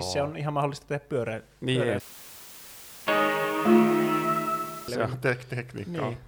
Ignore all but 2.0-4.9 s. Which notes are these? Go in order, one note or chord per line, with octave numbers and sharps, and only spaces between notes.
D#3 G#3 D#4 C#5 D#5
A3 F4 E5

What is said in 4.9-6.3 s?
se on tek- tekniikka on